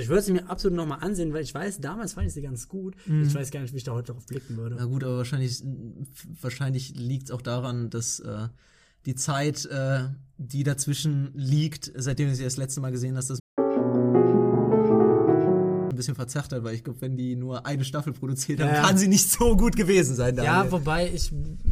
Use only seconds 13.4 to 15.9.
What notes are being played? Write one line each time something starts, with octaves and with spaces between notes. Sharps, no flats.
C#4 G4 A4
B2
B2
F3 F#4 G#4
G#3
D2
A3 A4
G#4
A2 G4
F#4 G#4
A2
D#3 E4 F#4
F#3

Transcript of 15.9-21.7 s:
ein bisschen verzerrt hat, weil ich glaube, wenn die nur eine Staffel produziert haben, Ja, ja. kann sie nicht so gut gewesen sein. Ja, Daniel. wobei ich,